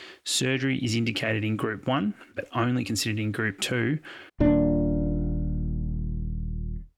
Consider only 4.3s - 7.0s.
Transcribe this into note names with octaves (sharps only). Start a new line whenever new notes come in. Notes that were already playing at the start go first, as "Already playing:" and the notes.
D#1 A#2 D4